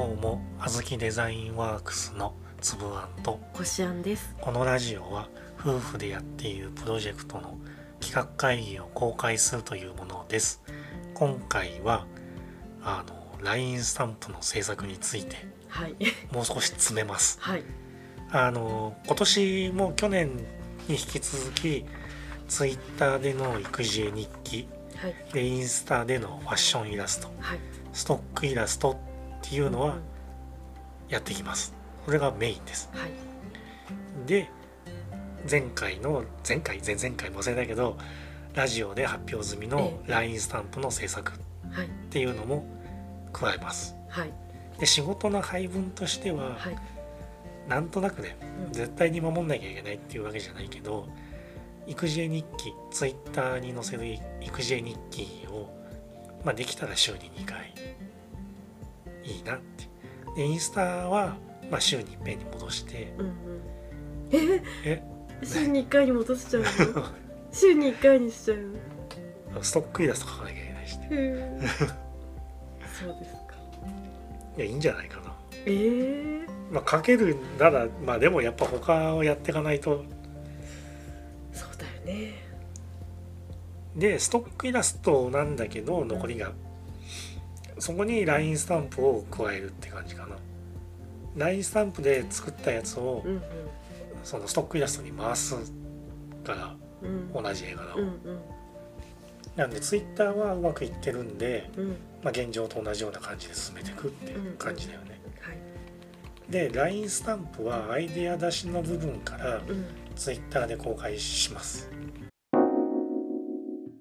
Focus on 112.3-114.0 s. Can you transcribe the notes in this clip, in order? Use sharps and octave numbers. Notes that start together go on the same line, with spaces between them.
A#3 C4 C#4 D#4 F4 F#4